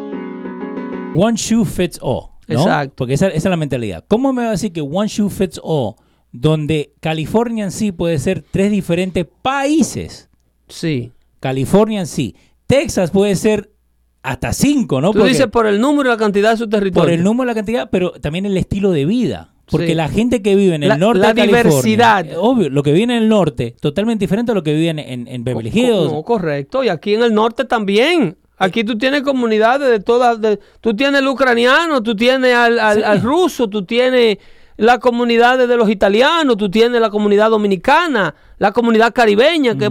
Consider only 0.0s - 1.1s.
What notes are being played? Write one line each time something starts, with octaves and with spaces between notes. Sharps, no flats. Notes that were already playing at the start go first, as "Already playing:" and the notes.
Already playing: G#3 C#4
F#3 B3
F#3 B3
G#3 C#4
F#3 B3
F#3 B3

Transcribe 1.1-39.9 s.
One shoe fits all. ¿no? Exacto. Porque esa, esa es la mentalidad. ¿Cómo me va a decir que one shoe fits all, donde California en sí puede ser tres diferentes países? Sí. California en sí. Texas puede ser hasta cinco, ¿no? Tú Porque- dices por el número y la cantidad de su territorio. por el número, la cantidad, pero también el estilo de vida. Porque Sí. la gente que vive en el La- norte la de California, diversidad. eh, obvio, lo que vive en el norte, totalmente diferente a lo que vive en, en, en Beverly Hills. No, correcto. Y aquí en el norte también. Aquí tú tienes comunidades de todas. de- tú tienes el ucraniano, tú tienes al, al- Sí. al ruso, tú tienes la comunidad de los italianos, tú tienes la comunidad dominicana, la comunidad caribeña, que es